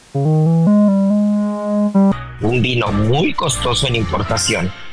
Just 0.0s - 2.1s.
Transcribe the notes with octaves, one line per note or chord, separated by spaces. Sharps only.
C#3
D#3
E3
G#3
G3
G#3
G3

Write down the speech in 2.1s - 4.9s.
un vino muy costoso en importación,